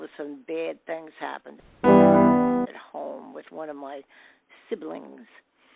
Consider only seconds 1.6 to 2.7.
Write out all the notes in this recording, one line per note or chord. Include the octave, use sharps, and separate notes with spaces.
G2 E3 G3 B3
B3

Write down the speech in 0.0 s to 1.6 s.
a sudden bad things happened